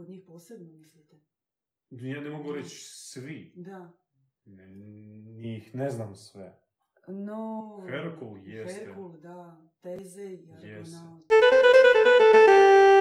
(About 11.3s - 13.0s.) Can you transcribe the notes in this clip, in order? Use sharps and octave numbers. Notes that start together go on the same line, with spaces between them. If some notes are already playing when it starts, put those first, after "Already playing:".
A4
B4
C5
B4
C5
B4
A4
B4
A4
A4
G4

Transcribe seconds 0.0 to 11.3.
od njih posebno, mislite? Ja ne mogu reći svi. Da. Ne, njih ne znam sve. No... Herkul jeste. Herkul, da. Teze. Jargonao,